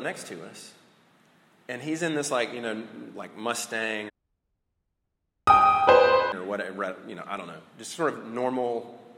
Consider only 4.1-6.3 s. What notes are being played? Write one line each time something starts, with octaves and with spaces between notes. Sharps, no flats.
G5 D#6
B4 C5